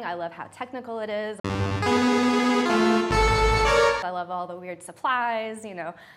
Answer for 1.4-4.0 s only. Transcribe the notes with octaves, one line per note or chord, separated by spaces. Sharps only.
G2
B3 G#4
A3 F4
G#1 A4 C#7
A#4 C#5 D5